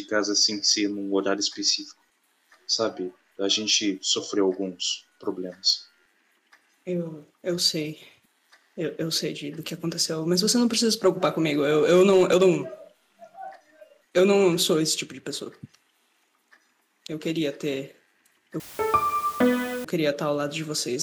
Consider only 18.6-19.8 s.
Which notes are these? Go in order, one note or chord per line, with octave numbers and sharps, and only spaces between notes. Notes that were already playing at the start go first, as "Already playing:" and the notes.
A4
D6
B3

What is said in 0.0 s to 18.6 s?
casa sem ser num horário específico. Sabe? A gente sofreu alguns problemas. Eu, eu sei. Eu, eu sei de, do que aconteceu, mas você não precisa se preocupar comigo. Eu, eu não. Eu não. Eu não sou esse tipo de pessoa. Eu queria ter. Eu